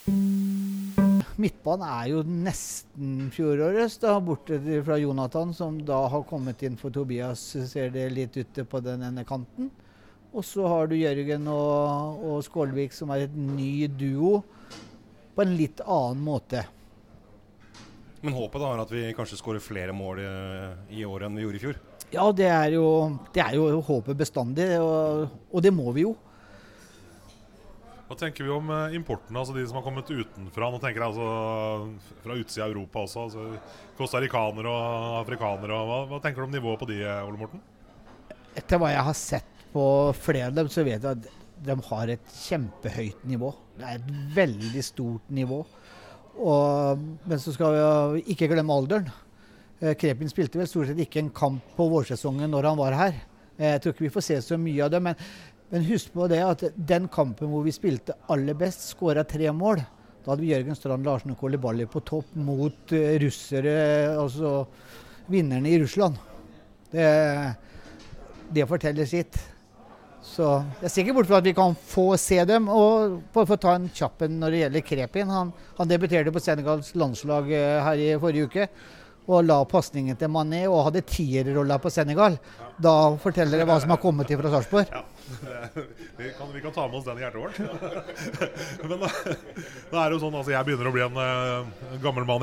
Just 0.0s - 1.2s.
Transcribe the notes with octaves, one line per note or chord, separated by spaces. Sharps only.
G3
G3